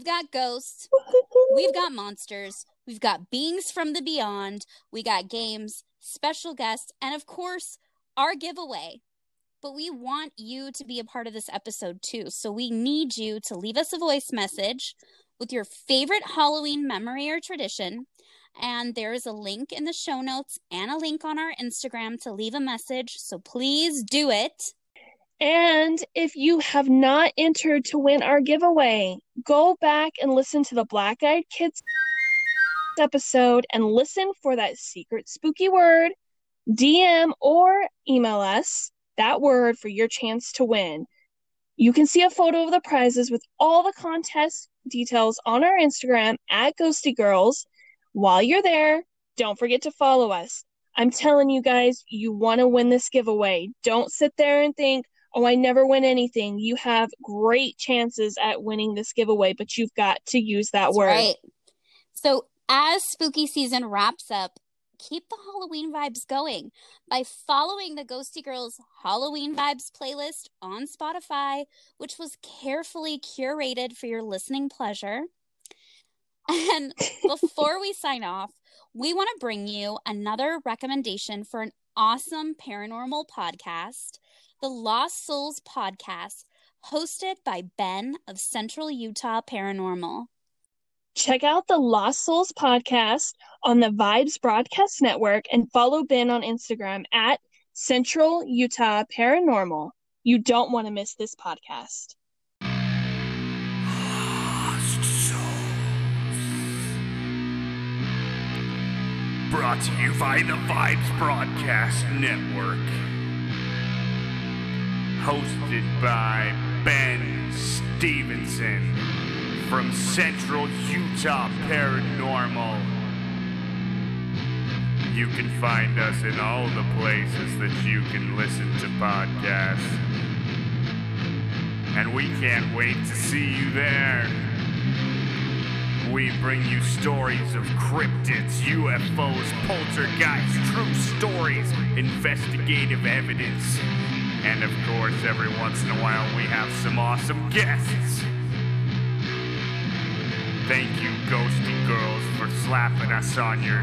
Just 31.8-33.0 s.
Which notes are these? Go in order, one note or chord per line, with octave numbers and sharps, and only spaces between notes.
A#6
G6
A#6
C7
A#6
G6
F6
D#6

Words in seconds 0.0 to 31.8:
got ghosts, we've got monsters, we've got beings from the beyond, we got games, special guests, and of course, our giveaway. But we want you to be a part of this episode too. So we need you to leave us a voice message with your favorite Halloween memory or tradition And there's a link in the show notes and a link on our Instagram to leave a message. So please do it. And if you have not entered to win our giveaway, go back and listen to the Black Eyed Kids